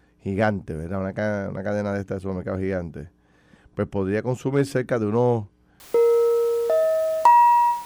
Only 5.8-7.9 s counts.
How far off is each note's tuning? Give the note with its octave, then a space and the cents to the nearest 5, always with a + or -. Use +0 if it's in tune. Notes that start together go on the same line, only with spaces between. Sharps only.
A#4 +5
D#5 +45
A#5 +40